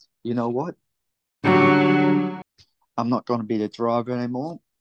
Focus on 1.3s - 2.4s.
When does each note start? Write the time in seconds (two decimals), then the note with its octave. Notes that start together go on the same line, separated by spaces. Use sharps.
1.44 D3 F#3 G3 F#4